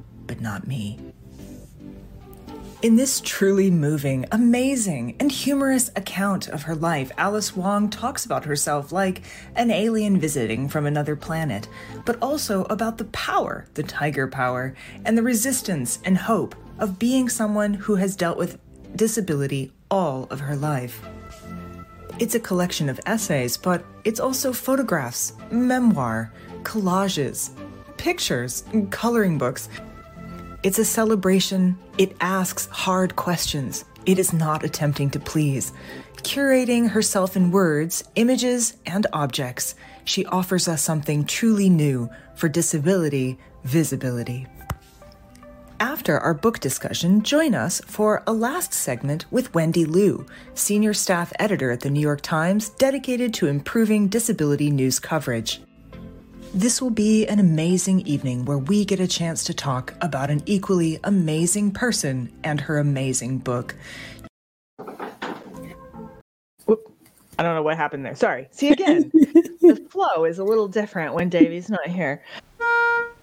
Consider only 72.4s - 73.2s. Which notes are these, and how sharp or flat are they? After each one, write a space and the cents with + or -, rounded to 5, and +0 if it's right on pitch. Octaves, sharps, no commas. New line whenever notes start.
A#4 +15